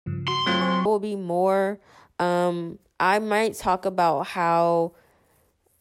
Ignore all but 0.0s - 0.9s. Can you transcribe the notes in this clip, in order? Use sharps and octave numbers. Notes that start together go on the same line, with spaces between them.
G2 C#3 F3
F#4 C6
F#3 A3 C4 F4
C5 G#5 C#6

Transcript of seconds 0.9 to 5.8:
will be more um I might talk about how